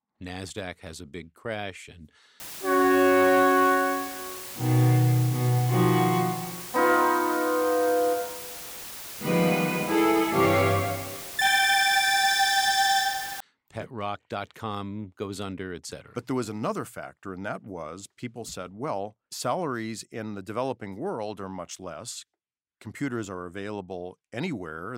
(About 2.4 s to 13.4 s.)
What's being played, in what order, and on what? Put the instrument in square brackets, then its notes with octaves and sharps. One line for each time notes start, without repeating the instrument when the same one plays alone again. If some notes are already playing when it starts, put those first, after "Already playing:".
[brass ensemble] C#4 F#4 C#5
[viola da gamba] B2 D#3
B2
D#3 F3 F#4
[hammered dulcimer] B3 D#4 F4
[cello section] D#3 F3 G3 G#3 B3 B4
E4 G#4 A4
G2 C3 E3 G4 C#5 F5
[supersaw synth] G5 A6